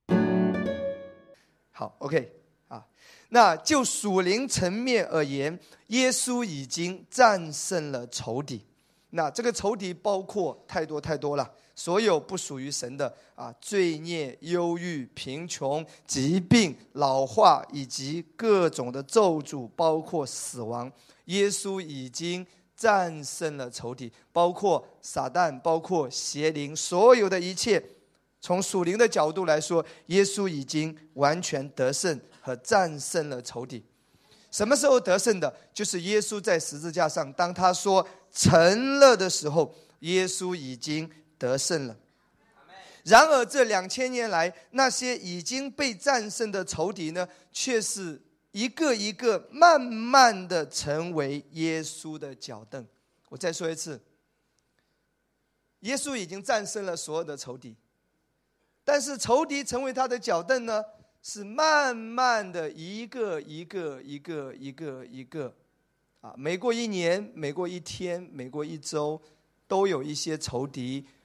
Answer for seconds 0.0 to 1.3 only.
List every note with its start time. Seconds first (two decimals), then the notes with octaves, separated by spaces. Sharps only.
0.09 A2 F#3 A3 D4
0.54 D5
0.66 C#5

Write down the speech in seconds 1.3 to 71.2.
好，OK 啊。那就属灵层面而言，耶稣已经战胜了仇敌。那这个仇敌包括太多太多了。所有不属于神的啊，罪孽、忧郁、贫穷、疾病、老化以及各种的咒诅，包括死亡，耶稣已经战胜了仇敌，包括撒旦，包括邪灵，所有的一切，从属灵的角度来说，耶稣已经完全得胜和战胜了仇敌。什么时候得胜的？就是耶稣在十字架上，当他说成了的时候，耶稣已经。得胜了。然而，这两千年来，那些已经被战胜的仇敌呢，却是一个一个慢慢的成为耶稣的脚凳。我再说一次，耶稣已经战胜了所有的仇敌，但是仇敌成为他的脚凳呢，是慢慢的一个一个一个一个一个，啊，每过一年，每过一天，每过一周，都有一些仇敌。